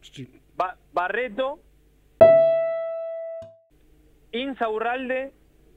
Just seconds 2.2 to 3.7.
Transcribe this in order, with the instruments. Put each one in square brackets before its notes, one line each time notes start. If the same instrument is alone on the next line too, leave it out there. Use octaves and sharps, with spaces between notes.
[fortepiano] E5